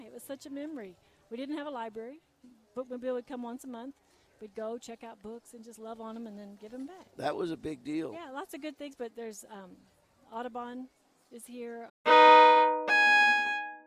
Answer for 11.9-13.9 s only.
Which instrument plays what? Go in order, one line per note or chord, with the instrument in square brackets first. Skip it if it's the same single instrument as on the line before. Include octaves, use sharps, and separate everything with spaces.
[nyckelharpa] D#4 B4
G#5